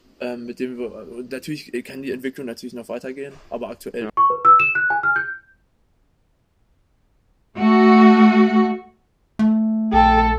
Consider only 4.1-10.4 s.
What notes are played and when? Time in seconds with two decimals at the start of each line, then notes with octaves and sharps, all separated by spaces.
4.17 C#6
4.30 B4
4.45 E6
4.60 E7
4.75 F#6
4.90 G#5
5.03 F6
5.16 G6
7.58 A3 F#4
9.39 A3
9.93 A#1 A4 G5